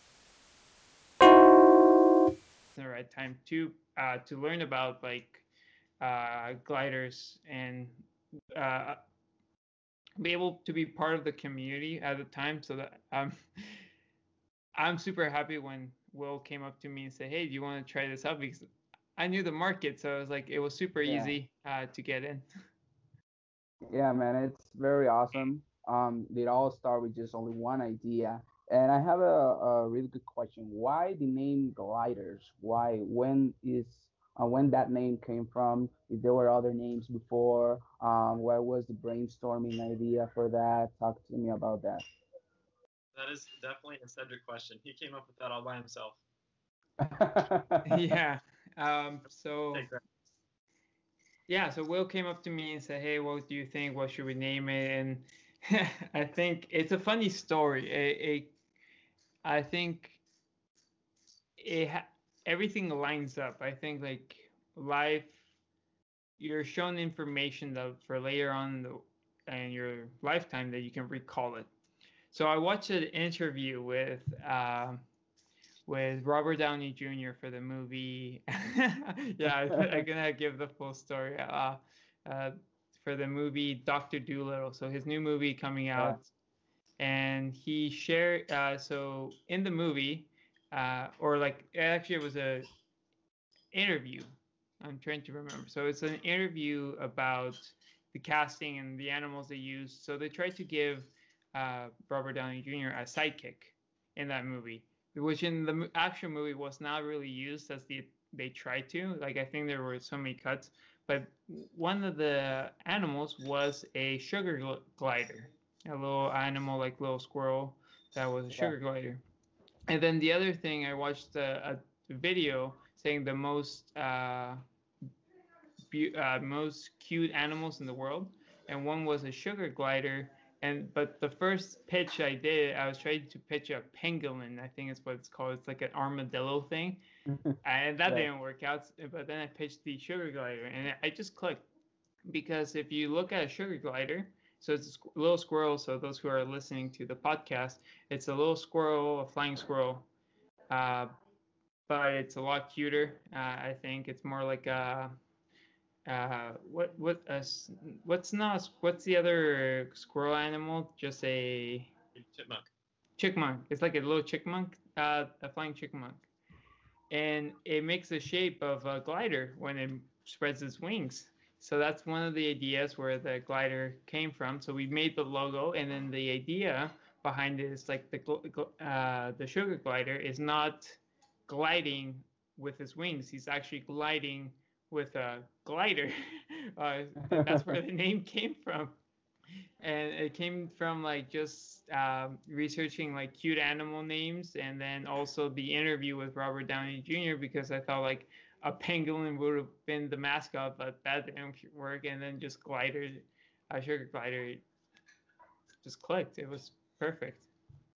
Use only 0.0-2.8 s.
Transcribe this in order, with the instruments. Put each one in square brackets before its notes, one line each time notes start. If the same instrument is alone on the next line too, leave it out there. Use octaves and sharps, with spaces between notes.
[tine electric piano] D#4 E4 F#4 C5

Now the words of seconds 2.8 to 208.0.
in the right time to uh, to learn about like gliders and be able to be part of the community at the time. So that um, I'm super happy when Will came up to me and said, "Hey, do you want to try this out?" Because I knew the market, so it was like, it was super Yeah. easy uh, to get in. Yeah, man, it's very awesome. Um, it all started with just only one idea. And I have a, a really good question. Why the name Gliders? Why? When is uh, when that name came from? If there were other names before? Um, what was the brainstorming idea for that? Talk to me about that. That is definitely a Cedric question. He came up with that all by himself. yeah. Um, so yeah, so Will came up to me and said, "Hey, what do you think? What should we name it?" And I think it's a funny story. It, it, I think it ha- everything lines up. I think like life, you're shown information that for later on in, the, in your lifetime that you can recall it. So I watched an interview with. um with Robert Downey Jr. for the movie. yeah, I, I'm gonna give the full story. Uh, uh, for the movie Doctor Doolittle. So his new movie coming out, and he shared. Uh, so in the movie, uh, or like actually it was a interview. I'm trying to remember. So it's an interview about the casting and the animals they used. So they tried to give uh, Robert Downey Jr. as sidekick in that movie which in the actual movie was not really used as the they tried to. Like I think there were so many cuts, but one of the animals was a sugar gl- glider, a little animal like little squirrel that was a sugar glider. And then the other thing, I watched a, a video saying the most uh, bu- uh, most cute animals in the world, and one was a sugar glider, and but the first pitch I did, I was trying to pitch a pangolin. I think is what it's called. It's like an armadillo thing, and that Yeah. didn't work out. But then I pitched the sugar glider, and I just clicked because if you look at a sugar glider, so it's a little squirrel. So those who are listening to the podcast, it's a little squirrel, a flying squirrel, uh, but it's a lot cuter. Uh, I think it's more like a uh, what what uh, what's not what's the other squirrel animal? Just a Chipmunk. chipmunk. It's like a little chipmunk, uh, a flying chipmunk, and it makes the shape of a glider when it spreads its wings. So that's one of the ideas where the glider came from. So we made the logo, and then the idea behind it is like the uh, the sugar glider is not gliding with his wings. He's actually gliding with a glider. uh, that's where the name came from and it came from like just um, researching like cute animal names and then also the interview with robert downey jr because i thought like a pangolin would have been the mascot but that didn't work and then just glider a sugar glider just clicked it was perfect